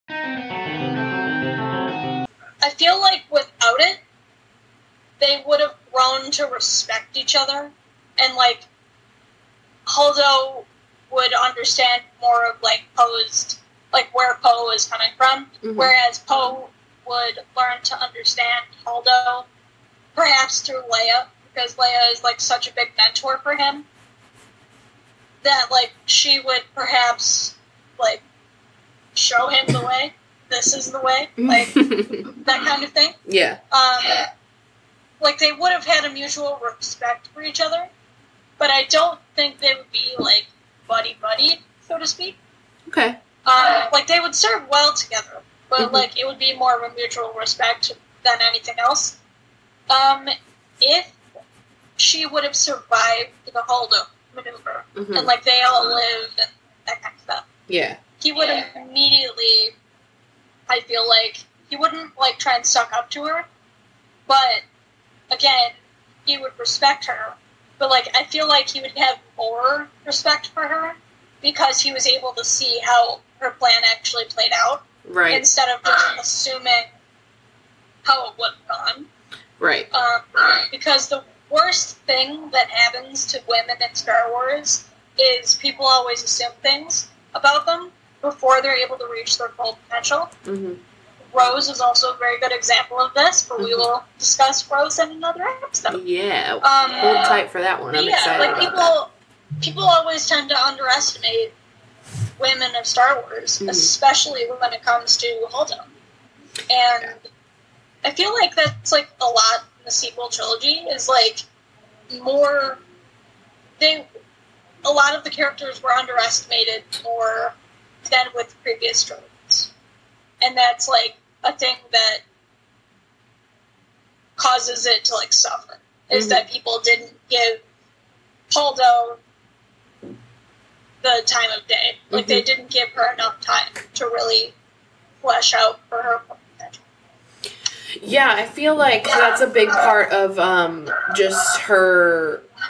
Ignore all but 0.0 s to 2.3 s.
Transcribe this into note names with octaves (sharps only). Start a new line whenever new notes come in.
D#4
C4
B3
F#3 A3
D#3
B3
C3
A3 C4
F#3
D#3
C3
A3
F#3
D#3 F#4
C3